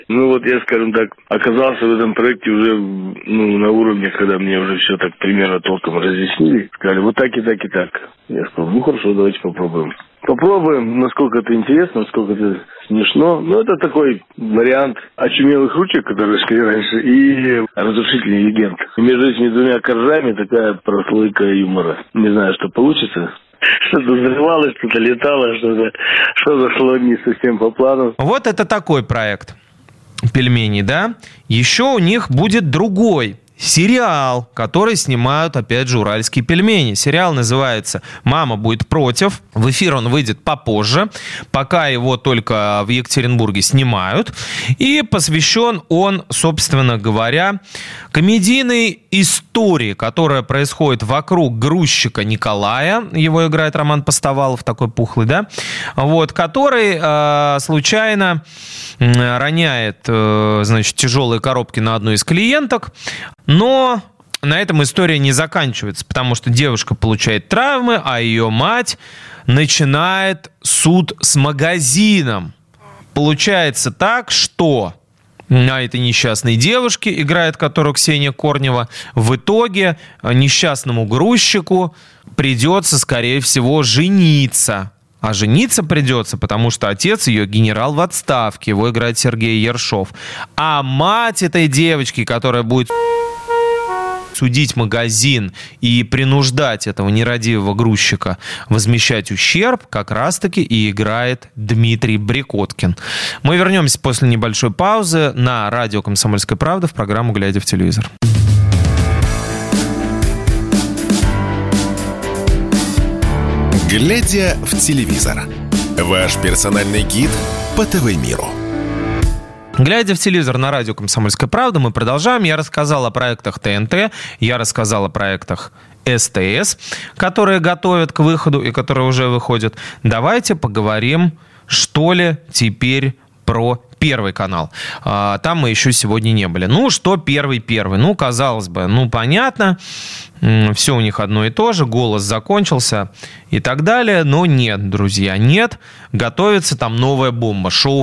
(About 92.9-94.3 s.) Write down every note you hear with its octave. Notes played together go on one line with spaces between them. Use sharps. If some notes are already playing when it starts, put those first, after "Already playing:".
Already playing: A#4
A#4
F#4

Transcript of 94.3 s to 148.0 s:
судить магазин и принуждать этого нерадивого грузчика возмещать ущерб, как раз-таки и играет Дмитрий Брикоткин. Мы вернемся после небольшой паузы на радио «Комсомольская правда» в программу «Глядя в телевизор». «Глядя в телевизор» Ваш персональный гид по ТВ-миру. Глядя в телевизор на радио «Комсомольская правда», мы продолжаем. Я рассказал о проектах ТНТ, я рассказал о проектах СТС, которые готовят к выходу и которые уже выходят. Давайте поговорим, что ли, теперь про Первый канал. А, там мы еще сегодня не были. Ну, что первый первый? Ну, казалось бы, ну, понятно. Все у них одно и то же. Голос закончился и так далее. Но нет, друзья, нет. Готовится там новая бомба. Шоу